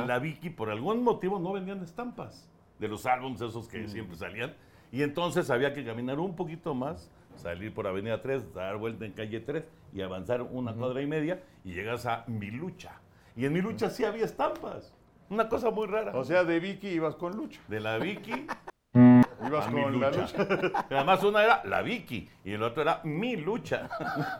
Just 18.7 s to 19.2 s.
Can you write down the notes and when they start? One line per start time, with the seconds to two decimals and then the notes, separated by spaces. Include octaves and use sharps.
18.95 B2